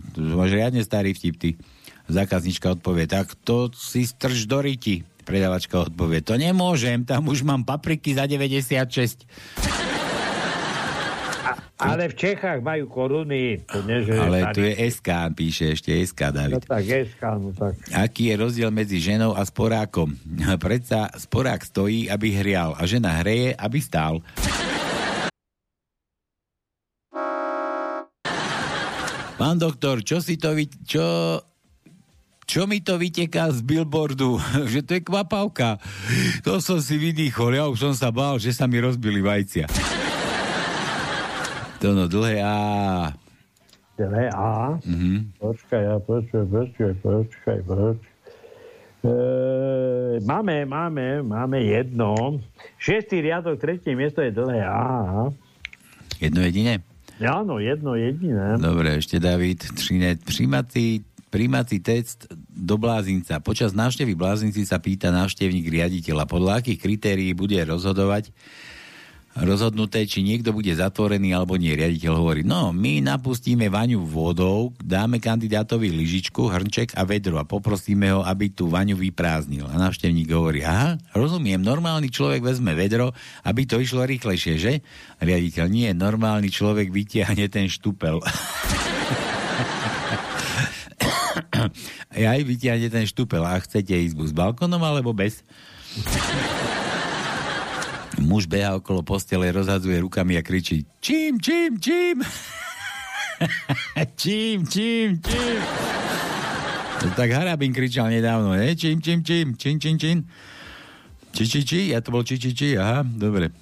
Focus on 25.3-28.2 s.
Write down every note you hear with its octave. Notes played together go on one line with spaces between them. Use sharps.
C#4 D#4 E4 F#4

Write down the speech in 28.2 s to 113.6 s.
Pán doktor, čo si to vy... Čo, čo mi to vyteká z billboardu, že to je kvapavka. To som si vydýchol, ja už som sa bál, že sa mi rozbili vajcia. To no, dlhé A. Dlhé A? Mhm. Počkaj, ja počkaj, počkaj, počkaj, počkaj. E, máme, máme, máme jedno. Šiestý riadok, tretie miesto je dlhé A. Jedno jediné? Áno, jedno jediné. Dobre, ešte David, Třinet, príjmací príjmací test do blázinca. Počas návštevy blázinci sa pýta návštevník riaditeľa, podľa akých kritérií bude rozhodovať rozhodnuté, či niekto bude zatvorený alebo nie. Riaditeľ hovorí, no, my napustíme vaňu vodou, dáme kandidátovi lyžičku, hrnček a vedro a poprosíme ho, aby tú vaňu vyprázdnil. A návštevník hovorí, aha, rozumiem, normálny človek vezme vedro, aby to išlo rýchlejšie, že? Riaditeľ, nie, normálny človek vytiahne ten štupel. aj vytiahne ten štupel. A chcete izbu s balkonom alebo bez? Muž beha okolo postele, rozhadzuje rukami a kričí Čím, čím, čím? čím, čím, čím? tak Harabin kričal nedávno, ne? Čím, čím, čím, čím, čím, čím? Či, či, či? Ja to bol či, či, či, aha, dobre.